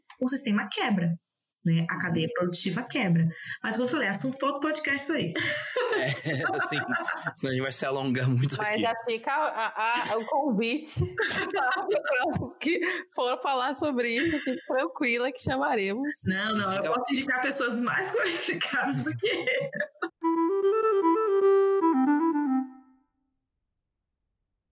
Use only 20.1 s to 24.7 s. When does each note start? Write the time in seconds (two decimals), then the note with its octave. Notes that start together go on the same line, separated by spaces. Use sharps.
20.23 E4
20.36 E4
20.49 G4
20.62 G4
20.72 A4
20.83 A4
20.92 G4
21.03 E4
21.15 A4
21.28 G4
21.41 G4
21.81 E4
21.94 C4
22.07 D4
22.20 E4
22.33 D4
22.47 C4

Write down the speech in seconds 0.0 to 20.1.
o sistema quebra. Né? A cadeia produtiva quebra. Mas como eu falei, assunto para outro podcast isso aí. É, assim, senão a gente vai se alongar muito Mas aqui. já fica a- a- o convite para o próximo que for falar sobre isso, fique tranquila que chamaremos. Não, não, eu posso indicar pessoas mais qualificadas do que eu.